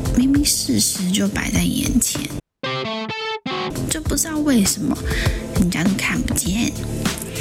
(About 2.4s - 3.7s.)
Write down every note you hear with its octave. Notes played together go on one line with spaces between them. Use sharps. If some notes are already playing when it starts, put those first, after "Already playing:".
G4 C5
A3
A4 A5
C4 F#4